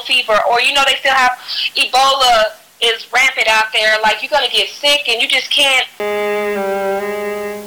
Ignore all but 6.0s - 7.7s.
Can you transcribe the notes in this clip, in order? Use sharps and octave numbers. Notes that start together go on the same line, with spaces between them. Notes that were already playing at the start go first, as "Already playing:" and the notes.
Already playing: G#3
G3
G#3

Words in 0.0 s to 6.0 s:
fever?" or you know, they still have Ebola is rampant out there. Like you're gonna get sick and you just can't.